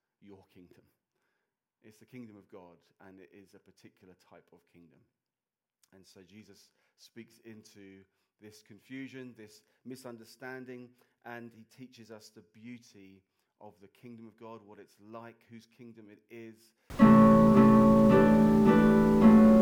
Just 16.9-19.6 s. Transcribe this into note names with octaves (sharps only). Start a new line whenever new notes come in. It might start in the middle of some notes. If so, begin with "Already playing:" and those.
C3 E3 A3 C#4
C3 E3 A3 C#4
E3 A3 D4 G4 B4
E3 A3 D4 G4 B4
F#3 A3 C#4 F4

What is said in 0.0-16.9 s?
your kingdom. It's the kingdom of God, and it is a particular type of kingdom. And so Jesus speaks into this confusion, this misunderstanding, and he teaches us the beauty of the kingdom of God, what it's like, whose kingdom it is,